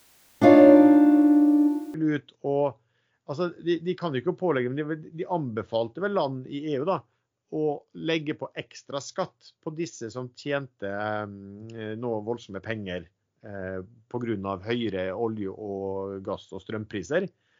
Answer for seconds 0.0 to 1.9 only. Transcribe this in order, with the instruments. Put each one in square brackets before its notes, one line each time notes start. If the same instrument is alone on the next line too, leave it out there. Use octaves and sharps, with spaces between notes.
[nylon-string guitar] D4 D#4 F4 C#5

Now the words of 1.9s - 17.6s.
vel ut og altså, de, de, kan jo ikke pålegge, men de, de, anbefalte vel land i EU da, å legge på ekstra skatt på disse som tjente eh, nå voldsomme penger pga. høyere olje-, og gass- og strømpriser.